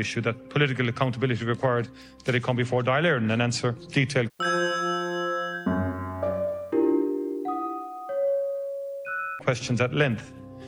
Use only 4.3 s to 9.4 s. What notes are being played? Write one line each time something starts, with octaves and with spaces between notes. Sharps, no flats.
F3 E6 G6 G#6
F3
F#2
D5
D4 E4 F4 G4 A#4
F#5 D#6
C#5
E6 F#6 D#7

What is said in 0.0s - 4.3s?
issue that political accountability required that he come before Dáil Éireann and answer detailed